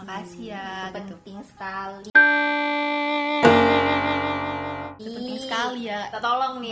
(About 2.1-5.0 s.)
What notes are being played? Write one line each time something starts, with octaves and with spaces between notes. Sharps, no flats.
D4 G6
F#1 A#3